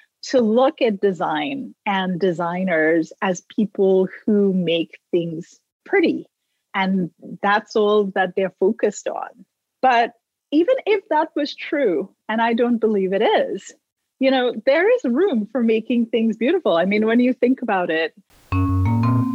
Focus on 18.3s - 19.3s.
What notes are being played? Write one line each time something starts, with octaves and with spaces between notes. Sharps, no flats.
F#2 C#4
F#2
A2 A#3
A#2 C4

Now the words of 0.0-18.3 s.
to look at design and designers as people who make things pretty. And that's all that they're focused on. But even if that was true, and I don't believe it is, you know, there is room for making things beautiful. I mean, when you think about it,